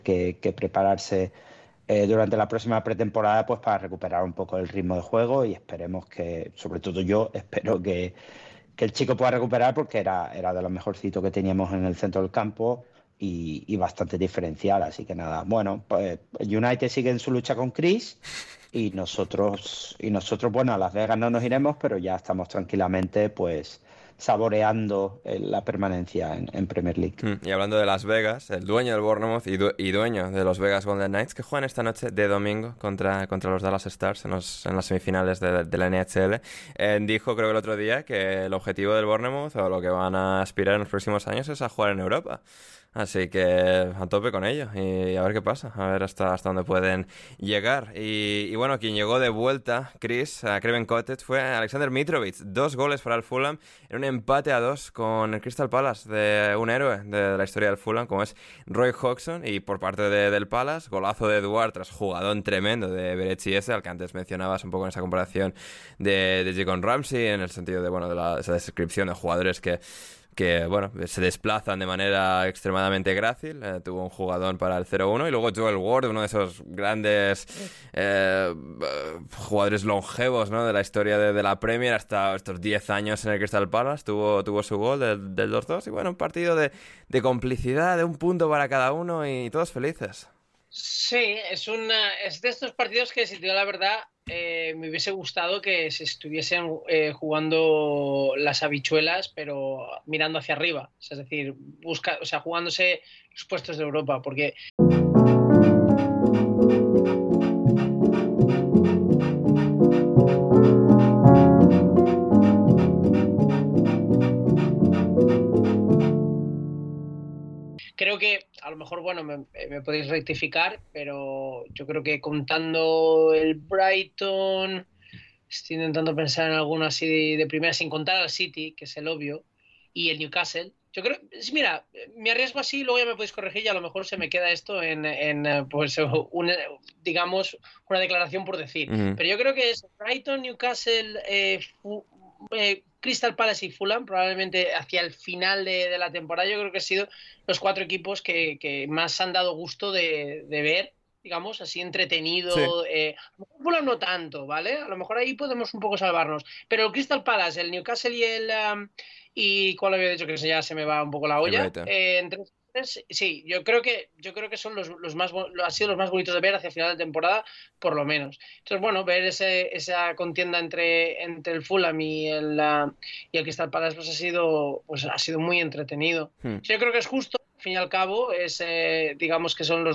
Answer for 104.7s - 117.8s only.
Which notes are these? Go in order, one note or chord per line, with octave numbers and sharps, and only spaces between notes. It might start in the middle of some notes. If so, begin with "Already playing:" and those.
F2 D3 F3 B3
B2 A3 C#4
G#2 F3 A3 D4
G#2 G#3 C#4
A2 G#3 B3 F#4
A2 G#3 B3 F#4 A4
F#3 C#4 G#4 B4
F3 A3 C#4
C#3 F3 G#3
F#3 A3 D4 F4 G#4
C#3 F#3 B3 F4
F#2 F3 A3 F4 G#4
D3 F3 B3
D3 G#3 D4 G#4
F3 B3 D4 F4
C#3 F#3 C#4 G#4 B4
B2 G#3 C#4 F#4 A4
B2 G#3 D4
F2 C#3 G#3 C#4 F#4
F#2 F3 B3 D4
F#3 B3 F4
G#2 G#3 B3 D4
F2 C#3 G#3 B3 F#4
G#2 F#3 B3 D4
D3 G#3 C#4 G#4
A2 F3 B3 D4
B2 F#3 B3 D4
D3 F3 A3 D4 F#4
F#2 F3 A3 D4 F4
A2 F3 B3 F#4 B4
G#2 G#3 B3 F4 A4
D3 F3 A3